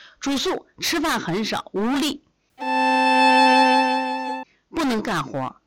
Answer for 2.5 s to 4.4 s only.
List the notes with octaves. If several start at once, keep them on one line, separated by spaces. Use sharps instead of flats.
C4 A5